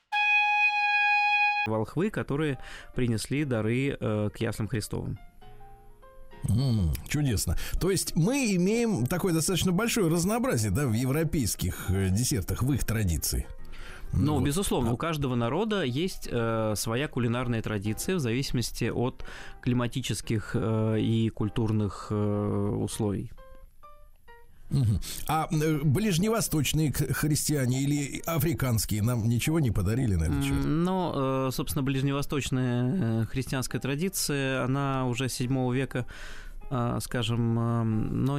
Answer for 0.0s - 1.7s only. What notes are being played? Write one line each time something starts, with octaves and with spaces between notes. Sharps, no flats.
G#5